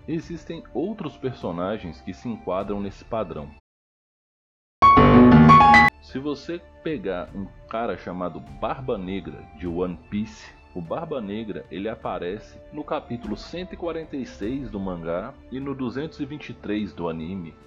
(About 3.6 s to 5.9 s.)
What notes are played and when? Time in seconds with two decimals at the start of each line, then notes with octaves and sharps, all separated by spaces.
4.82 C#6
4.97 G1
5.14 B2
5.32 D#2
5.49 C#6
5.60 G#5
5.74 B6